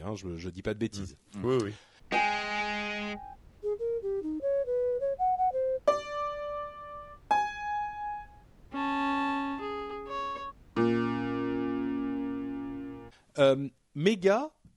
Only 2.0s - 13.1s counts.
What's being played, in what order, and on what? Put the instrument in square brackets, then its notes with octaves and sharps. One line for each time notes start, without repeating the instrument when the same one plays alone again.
[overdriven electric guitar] G#3 [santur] G5 G#5
[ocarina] G#4
A#4
G4
D#4
C#5
B4
C#5
F#5
F#5
C5
[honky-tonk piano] D5
G#5
[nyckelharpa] C#4 A5
G#4
C#5
[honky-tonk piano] A#2 [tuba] C#4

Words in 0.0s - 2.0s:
Hein, je, je dis pas de bêtises. Mmh. Oui, oui.